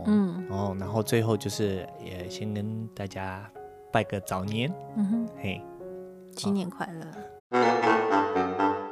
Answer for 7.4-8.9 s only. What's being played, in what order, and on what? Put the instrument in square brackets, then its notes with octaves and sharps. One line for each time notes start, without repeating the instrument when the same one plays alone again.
[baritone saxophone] B2
[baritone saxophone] A#2 [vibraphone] A4
[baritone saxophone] A#2
A2
G2
F#2
G2